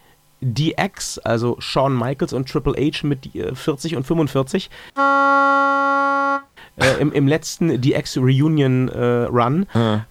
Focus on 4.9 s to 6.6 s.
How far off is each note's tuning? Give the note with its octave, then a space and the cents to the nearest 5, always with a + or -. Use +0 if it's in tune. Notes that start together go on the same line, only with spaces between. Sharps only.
C#4 +0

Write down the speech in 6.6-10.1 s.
äh, im, im letzten DX Reunion äh, Run Ja.